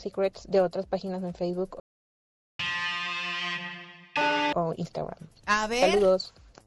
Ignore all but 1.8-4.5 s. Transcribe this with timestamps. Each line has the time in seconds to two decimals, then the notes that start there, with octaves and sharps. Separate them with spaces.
2.60 F3
4.17 D4 G#4 B4 G#5